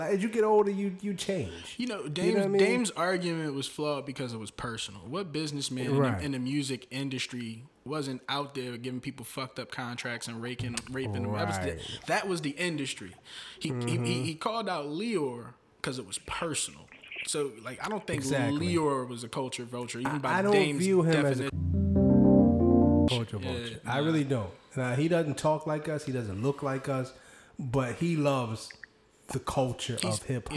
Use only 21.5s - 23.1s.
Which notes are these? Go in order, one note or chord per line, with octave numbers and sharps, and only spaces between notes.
F2 D3
G3
C2 C3 G3 C4
A#3 D4
G3 C4
F2 D3 A#3
C4 F4
A#3 D4
F2 D3 A#3 D4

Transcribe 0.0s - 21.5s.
Like as you get older, you you change. You know, Dame's, what I mean? Dame's argument was flawed because it was personal. What businessman in, Right. the, in the music industry wasn't out there giving people fucked up contracts and raking, raping them? That was, the, that was the industry. He, he, he, mm-hmm. he called out Lyor because it was personal. So, like, I don't think Exactly. Lyor was a culture vulture, even by I don't Dame's view him as a definition.